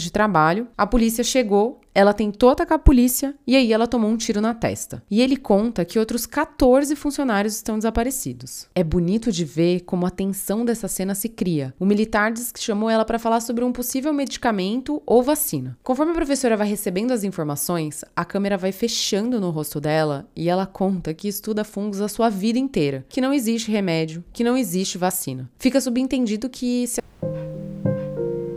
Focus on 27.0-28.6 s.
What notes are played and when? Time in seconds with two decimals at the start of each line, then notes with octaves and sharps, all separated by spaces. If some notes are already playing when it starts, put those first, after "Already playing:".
27.22 D#3 C5
27.54 G3
27.85 D3 C5
28.17 F3 A#4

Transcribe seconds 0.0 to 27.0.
de trabalho, a polícia chegou ela tentou atacar a polícia e aí ela tomou um tiro na testa. E ele conta que outros 14 funcionários estão desaparecidos. É bonito de ver como a tensão dessa cena se cria. O militar diz que chamou ela para falar sobre um possível medicamento ou vacina. Conforme a professora vai recebendo as informações, a câmera vai fechando no rosto dela e ela conta que estuda fungos a sua vida inteira, que não existe remédio, que não existe vacina. Fica subentendido que se